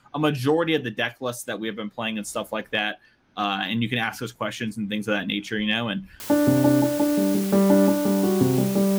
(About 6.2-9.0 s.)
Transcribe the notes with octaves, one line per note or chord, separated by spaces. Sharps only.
D4
C3
D4
D4
D4
G3
G3
G3
D4
D4
G3
F#4
C3
G3
G3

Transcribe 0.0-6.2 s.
a majority of the deck lists that we have been playing and stuff like that. Uh, and you can ask us questions and things of that nature, you know, and